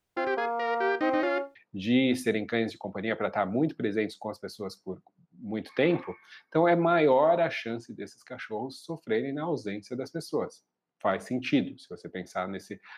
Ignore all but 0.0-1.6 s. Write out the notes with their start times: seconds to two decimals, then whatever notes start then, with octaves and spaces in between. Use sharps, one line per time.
0.17 C4 F4
0.27 G4
0.37 A#3 G#4
0.59 A#4
0.80 G4
1.01 C4 D#4
1.13 D#4
1.22 C#4 F4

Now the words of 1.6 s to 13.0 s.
de serem cães de companhia para estar muito presentes com as pessoas por muito tempo, então é maior a chance desses cachorros sofrerem na ausência das pessoas. Faz sentido, se você pensar nesse